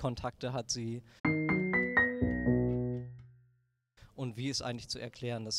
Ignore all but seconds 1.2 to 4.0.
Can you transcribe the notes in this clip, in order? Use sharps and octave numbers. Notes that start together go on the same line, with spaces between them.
D#3 C7
F#3 C7
B3 B6
B3 A#6
B1
B2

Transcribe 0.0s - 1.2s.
Kontakte hat sie?